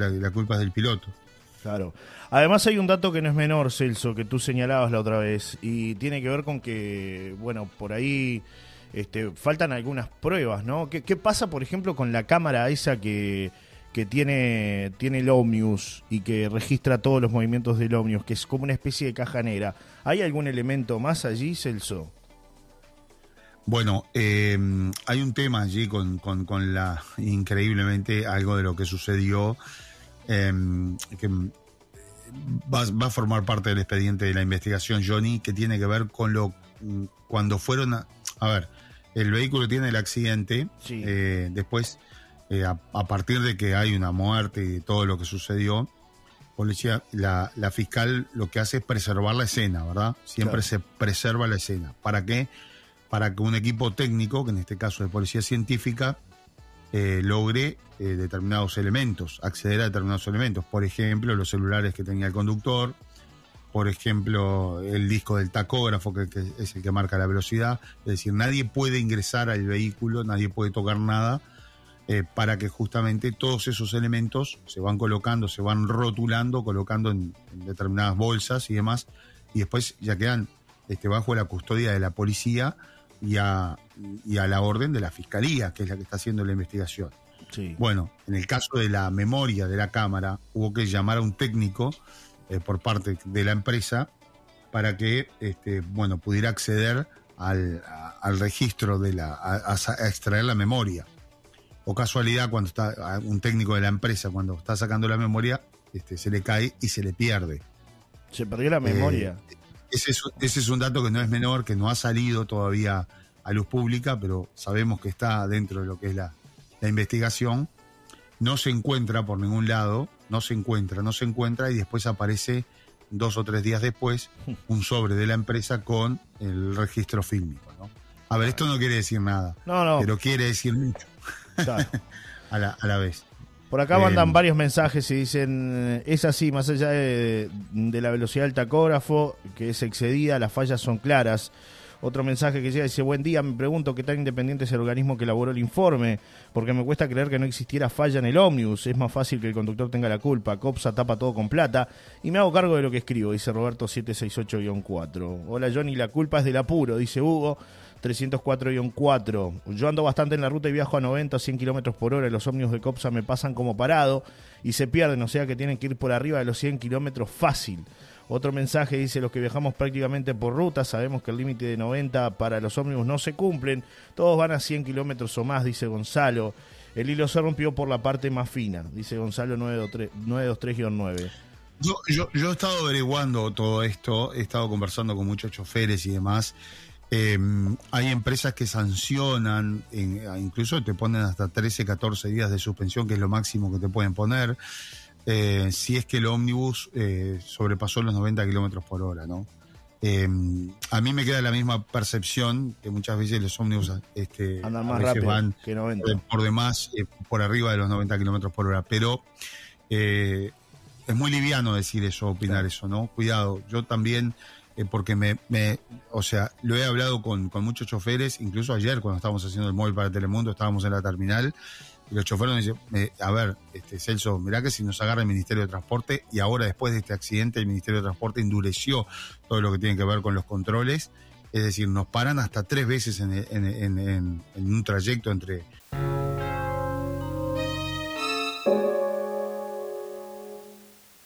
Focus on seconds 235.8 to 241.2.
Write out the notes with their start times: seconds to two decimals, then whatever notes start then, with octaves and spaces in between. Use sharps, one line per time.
235.92 F#1 A#2 C#3 F4 E6
236.37 C#4 C5
237.21 D#4 A#5
237.56 D#5
238.16 C#4 A4 F5 D#6 E6
238.66 G#3 F#4 C#5 D5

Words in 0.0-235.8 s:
La, la culpa es del piloto. Claro. Además hay un dato que no es menor, Celso, que tú señalabas la otra vez, y tiene que ver con que, bueno, por ahí este, faltan algunas pruebas, ¿no? ¿Qué, ¿Qué, pasa, por ejemplo, con la cámara esa que, que tiene, tiene el Omnius y que registra todos los movimientos del Omnius, que es como una especie de caja negra? ¿Hay algún elemento más allí, Celso? Bueno, eh, hay un tema allí con, con, con, la, increíblemente, algo de lo que sucedió, eh, que va, va, a formar parte del expediente de la investigación, Johnny, que tiene que ver con lo, cuando fueron, a, a ver, el vehículo tiene el accidente, sí. eh, después, eh, a, a, partir de que hay una muerte y todo lo que sucedió, policía, la, la fiscal lo que hace es preservar la escena, ¿verdad? Siempre claro. se preserva la escena. ¿Para qué? para que un equipo técnico, que en este caso de policía científica, eh, logre eh, determinados elementos, acceder a determinados elementos. Por ejemplo, los celulares que tenía el conductor, por ejemplo, el disco del tacógrafo, que, es el que marca la velocidad. Es decir, nadie puede ingresar al vehículo, nadie puede tocar nada, eh, para que justamente todos esos elementos se van colocando, se van rotulando, colocando en, en determinadas bolsas y demás, y después ya quedan este, bajo la custodia de la policía y a, y a la orden de la fiscalía, que es la que está haciendo la investigación. Sí. Bueno, en el caso de la memoria de la cámara, hubo que llamar a un técnico eh, por parte de la empresa para que este, bueno, pudiera acceder al, a, al registro de la, a, a, extraer la memoria. O casualidad, cuando está un técnico de la empresa, cuando está sacando la memoria, este, se le cae y se le pierde. Se perdió la memoria. Eh, ese es, ese es, un dato que no es menor, que no ha salido todavía a luz pública, pero sabemos que está dentro de lo que es la, la, investigación. No se encuentra por ningún lado, no se encuentra, no se encuentra y después aparece dos o tres días después un sobre de la empresa con el registro fílmico. ¿no? A ver, esto no quiere decir nada, no, no. pero quiere decir mucho claro. a, la, a la vez. Por acá mandan eh, varios mensajes y dicen, es así, más allá de, de, la velocidad del tacógrafo, que es excedida, las fallas son claras. Otro mensaje que llega dice, buen día, me pregunto qué tan independiente es el organismo que elaboró el informe, porque me cuesta creer que no existiera falla en el ómnibus, es más fácil que el conductor tenga la culpa, COPSA tapa todo con plata, y me hago cargo de lo que escribo, dice Roberto 768-4. Hola Johnny, la culpa es del apuro, dice Hugo. 304-4. Yo ando bastante en la ruta y viajo a 90 100 kilómetros por hora. Los ómnibus de COPSA me pasan como parado y se pierden, o sea que tienen que ir por arriba de los 100 kilómetros fácil. Otro mensaje dice: Los que viajamos prácticamente por ruta, sabemos que el límite de 90 para los ómnibus no se cumplen. Todos van a 100 kilómetros o más, dice Gonzalo. El hilo se rompió por la parte más fina, dice Gonzalo 923-9. Yo, yo, yo he estado averiguando todo esto, he estado conversando con muchos choferes y demás. Eh, hay empresas que sancionan, incluso te ponen hasta 13, 14 días de suspensión, que es lo máximo que te pueden poner, eh, si es que el ómnibus eh, sobrepasó los 90 kilómetros por hora, ¿no? Eh, a mí me queda la misma percepción que muchas veces los ómnibus este, Andan más rápido van que 90. por demás eh, por arriba de los 90 kilómetros por hora, pero eh, es muy liviano decir eso, opinar claro. eso, ¿no? Cuidado, yo también eh, porque me, me, o sea, lo he hablado con, con, muchos choferes, incluso ayer cuando estábamos haciendo el móvil para Telemundo, estábamos en la terminal, y los choferes me dicen, eh, a ver, este Celso, mirá que si nos agarra el Ministerio de Transporte, y ahora después de este accidente, el Ministerio de Transporte endureció todo lo que tiene que ver con los controles, es decir, nos paran hasta tres veces en, en, en, en un trayecto entre